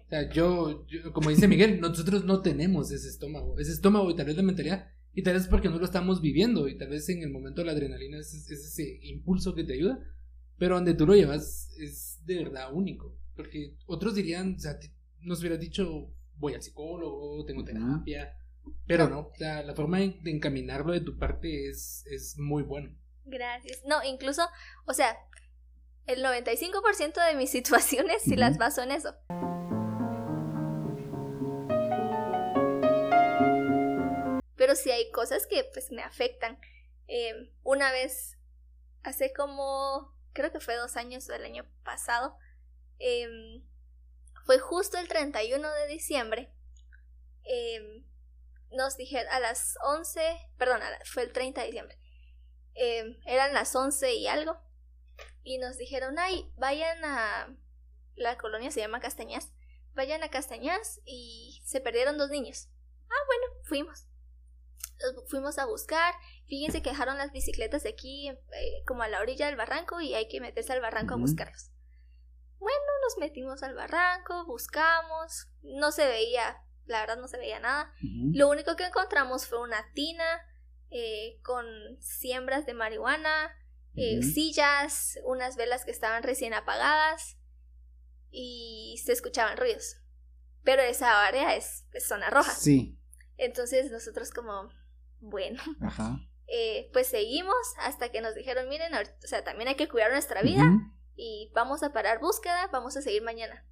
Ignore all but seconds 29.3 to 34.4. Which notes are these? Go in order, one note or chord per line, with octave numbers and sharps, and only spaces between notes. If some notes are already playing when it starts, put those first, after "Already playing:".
Already playing: F3
F3
A2
A#3
D#3
D#3
C#2
C#2
C#3
A#2 D#5
F#5
A3
A5
F#3
F#5
C#3 C#5
C#3 D#5
D#4 F5
C#3
C#3
F2
C4